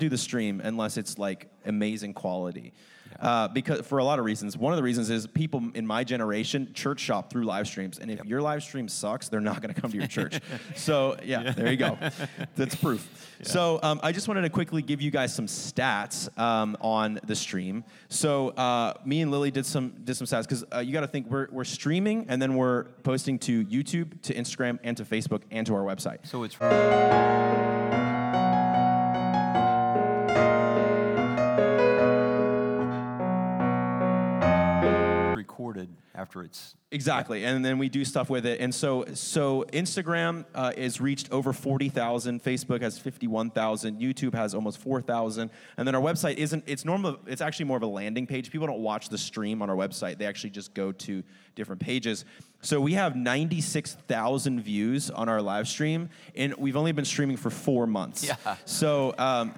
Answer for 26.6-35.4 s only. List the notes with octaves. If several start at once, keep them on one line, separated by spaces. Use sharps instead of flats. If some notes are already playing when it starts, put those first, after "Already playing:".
Already playing: A#2 C#5 D#5
G#3 F5
F#5
A#2 G#5
G#3
B2 F5
F#5
F#3 F#5
G#5
B2 F#5
F#3 F#5
G#5
A#2 F#5
G#3
F5
A#2 D#5
G#3
B2 F5
D#5
G#3 C#5
B4
B2 D#5
G#3
B2
F#3
B2
F#3
F2 D#5
F3 G#3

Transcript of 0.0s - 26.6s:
do the stream unless it's like amazing quality. Yeah. Uh, because for a lot of reasons. One of the reasons is people in my generation church shop through live streams. And if yep. your live stream sucks, they're not going to come to your church. so yeah, yeah, there you go. That's proof. Yeah. So um, I just wanted to quickly give you guys some stats um, on the stream. So uh, me and Lily did some did some stats because uh, you got to think we're we're streaming and then we're posting to YouTube, to Instagram, and to Facebook and to our website. So it's